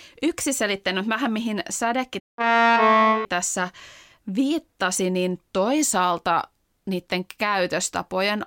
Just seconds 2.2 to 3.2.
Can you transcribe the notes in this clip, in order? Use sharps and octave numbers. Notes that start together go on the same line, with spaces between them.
A#3
A3